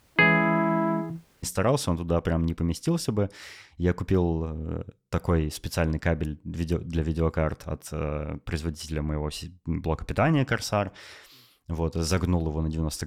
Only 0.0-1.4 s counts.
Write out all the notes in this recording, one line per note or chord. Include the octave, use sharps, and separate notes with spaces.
E3 G#3 C#4 E4 G#4